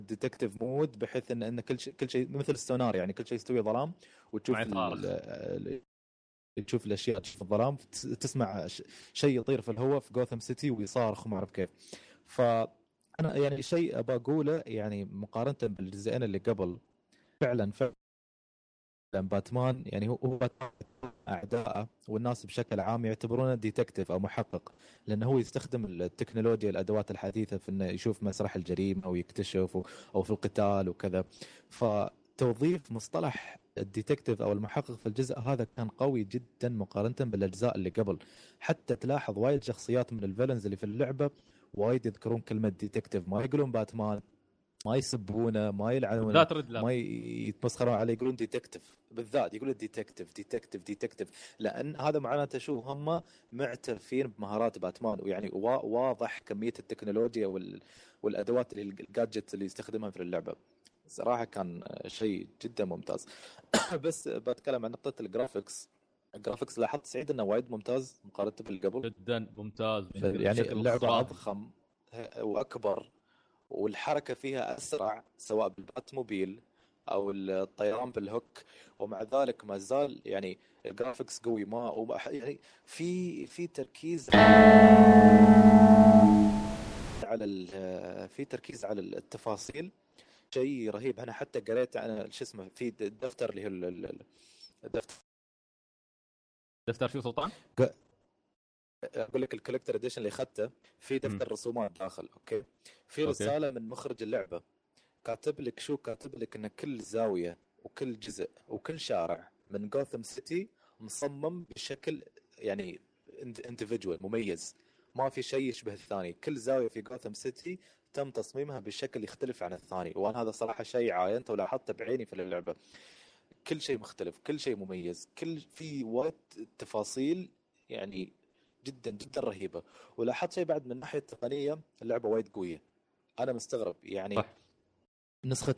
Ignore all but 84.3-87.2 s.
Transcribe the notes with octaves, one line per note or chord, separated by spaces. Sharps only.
G#2 A3